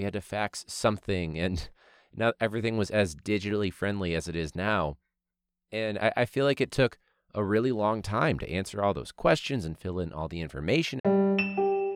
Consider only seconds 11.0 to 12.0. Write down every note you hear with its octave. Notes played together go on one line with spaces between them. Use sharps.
G3
E7
G4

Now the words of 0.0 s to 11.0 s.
had to fax something. And now everything was as digitally friendly as it is now. And I, I feel like it took a really long time to answer all those questions and fill in all the information